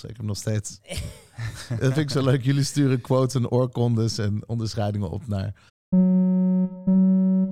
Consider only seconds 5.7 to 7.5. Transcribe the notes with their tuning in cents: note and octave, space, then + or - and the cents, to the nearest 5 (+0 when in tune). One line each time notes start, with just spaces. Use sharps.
F#3 -5
F#3 +30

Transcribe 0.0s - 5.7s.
Ik heb nog steeds... dat vind ik zo leuk. Jullie sturen quotes en oorkondes en onderscheidingen op naar